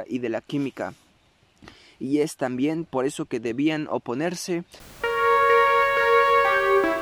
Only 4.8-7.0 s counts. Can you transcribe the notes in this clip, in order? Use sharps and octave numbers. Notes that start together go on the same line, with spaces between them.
A#4 C#5
A#4
A#4
G4
E4